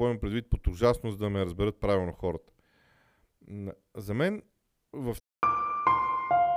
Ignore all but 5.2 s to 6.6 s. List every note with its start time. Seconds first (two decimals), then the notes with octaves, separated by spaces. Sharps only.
5.43 D6
5.87 C6
6.31 F5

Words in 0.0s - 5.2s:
имам предвид под ужасност да ме разберат правилно хората. За мен в